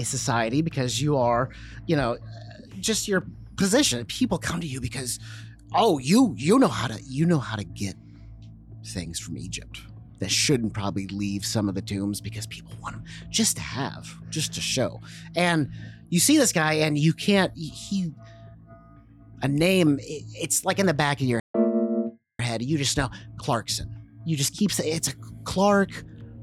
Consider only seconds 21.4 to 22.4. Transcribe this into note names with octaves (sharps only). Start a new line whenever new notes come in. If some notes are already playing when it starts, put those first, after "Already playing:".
A3 A#3 F4 A#4 D5 E5